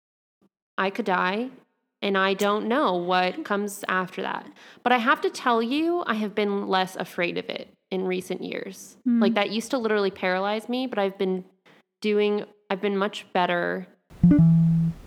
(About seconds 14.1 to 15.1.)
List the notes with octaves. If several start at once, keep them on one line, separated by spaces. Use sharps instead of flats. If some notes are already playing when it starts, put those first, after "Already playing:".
F3
D4
E3